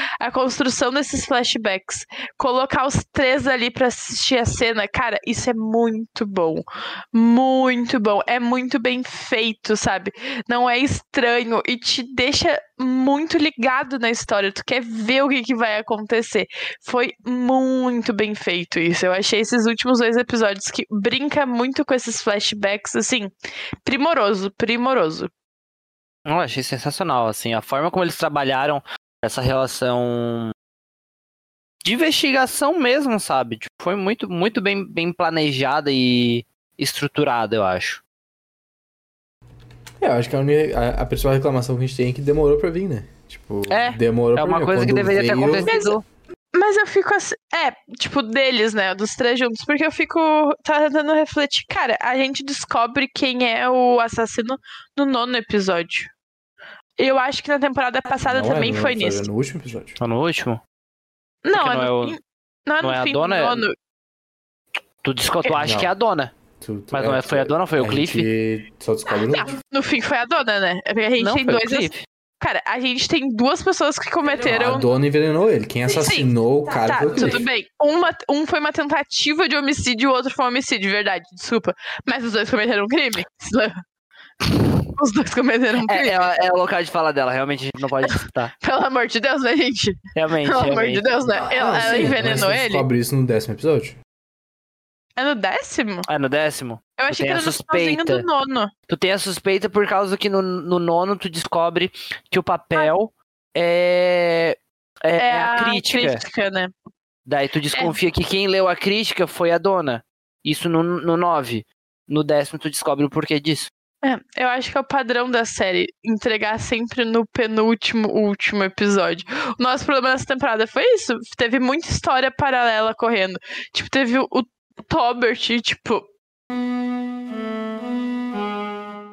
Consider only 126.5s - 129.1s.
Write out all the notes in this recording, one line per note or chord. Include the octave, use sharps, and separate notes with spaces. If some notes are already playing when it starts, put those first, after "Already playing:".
Already playing: B3
A3
B3
G#3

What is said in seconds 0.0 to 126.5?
a construção desses flashbacks. Colocar os três ali pra assistir a cena, cara, isso é muito bom. Muito bom. É muito bem feito, sabe? Não é estranho e te deixa muito ligado na história. Tu quer ver o que, que vai acontecer. Foi muito bem feito isso. Eu achei esses últimos dois episódios que brinca muito com esses flashbacks, assim, primoroso, primoroso. Eu achei sensacional, assim, a forma como eles trabalharam essa relação de investigação mesmo, sabe? Tipo, foi muito, muito bem, bem planejada e estruturada, eu acho. É, eu acho que a, uni- a, a principal reclamação que a gente tem é que demorou pra vir, né? Tipo, É, demorou É pra uma vir. coisa que Quando deveria ter veio- acontecido. Mas eu fico assim. É, tipo, deles, né? Dos três juntos. Porque eu fico tá tentando refletir. Cara, a gente descobre quem é o assassino no nono episódio. Eu acho que na temporada passada Não é também no- foi nisso. No último episódio. Só no último? Não, é não no é o- fim. Não é no não é a fim dona, do é- nono. Tu, desco- tu acha Não. que é a dona. Tu- tu- Mas não é- foi a dona ou foi o a Cliff? gente só descobre no Não, último. no fim foi a dona, né? É porque a gente não, tem foi o dois. Cliff. Cara, a gente tem duas pessoas que cometeram. A dona envenenou ele. Quem Sim, sim. assassinou o cara Tá, foi o Cliff. tudo bem. Uma, um foi uma tentativa de homicídio, o outro foi um homicídio, verdade, desculpa. Mas os dois cometeram um crime. Os dois cometeram um crime. É, é, é o local de fala dela, realmente a gente não pode citar. Pelo amor de Deus, né, gente? Realmente, Pelo amor de realmente. Deus, né? Ela, Ah, ela sim, envenenou você ele? descobre isso no décimo episódio? É no décimo? É no décimo? Eu achei tem que era no finalzinho suspeita. do nono. Tu tem a suspeita por causa que no, no nono tu descobre que o papel é, é, É, é a a crítica. crítica, né? Daí tu desconfia que quem leu a crítica foi a dona. Isso no, no 9. No décimo tu descobre o porquê disso. É, eu acho que é o padrão da série entregar sempre no penúltimo, último episódio. O nosso problema nessa temporada foi isso. Teve muita história paralela correndo. Tipo, teve o, o Tobert, tipo,